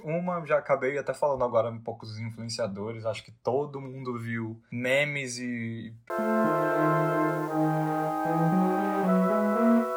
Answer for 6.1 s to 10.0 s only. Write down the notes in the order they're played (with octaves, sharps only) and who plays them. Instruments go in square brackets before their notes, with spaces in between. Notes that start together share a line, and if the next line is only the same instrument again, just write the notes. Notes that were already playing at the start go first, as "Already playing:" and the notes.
Already playing: [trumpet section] F4 A4 C5 E5
[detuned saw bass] A3
D#3
[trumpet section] D#4 G#4 C5 D#5 G5
[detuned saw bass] E3
F#3
G3
[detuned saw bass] F#3 [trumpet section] F#4 B4 E5
[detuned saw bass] G#3
A#3